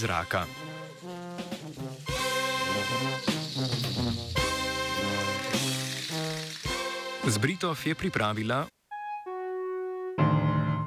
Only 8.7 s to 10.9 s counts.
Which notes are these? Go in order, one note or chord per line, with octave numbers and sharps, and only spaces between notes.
G#5
F#4
F1 D2 A2 D#3 D5 C6